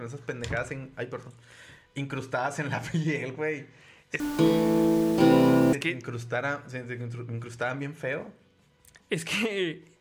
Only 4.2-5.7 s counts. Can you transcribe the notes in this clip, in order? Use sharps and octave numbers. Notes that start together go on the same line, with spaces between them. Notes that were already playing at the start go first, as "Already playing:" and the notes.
Already playing: D4
E3 A3
C3 E3 G3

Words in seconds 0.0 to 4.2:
esas pendejadas en, ay, perdón, incrustadas en la piel, güey. Es